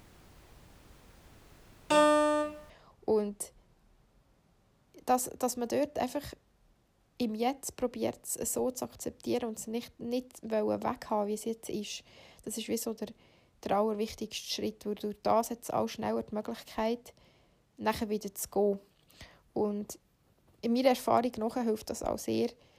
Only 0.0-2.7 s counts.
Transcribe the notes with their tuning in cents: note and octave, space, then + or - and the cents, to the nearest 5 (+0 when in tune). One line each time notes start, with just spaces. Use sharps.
D4 +35